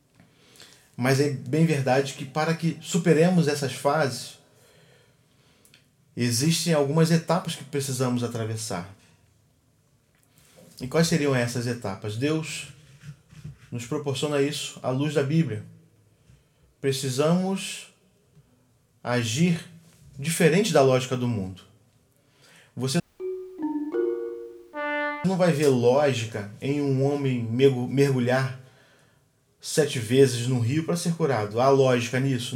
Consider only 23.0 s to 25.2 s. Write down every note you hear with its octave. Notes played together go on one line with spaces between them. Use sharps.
F#4
D4 D#4
F4 F#4 A#4
D4